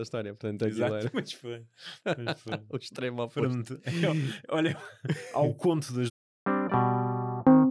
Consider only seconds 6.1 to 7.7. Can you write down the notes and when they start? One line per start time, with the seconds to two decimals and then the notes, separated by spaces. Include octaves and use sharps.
6.46 G3 C4 D4
6.69 B2 G3 D5
7.47 D#3 C4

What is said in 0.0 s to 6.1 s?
história. Portanto, Exato, era mas foi. Mas foi. o extremo oposto. Pronto. Olha, ao conto das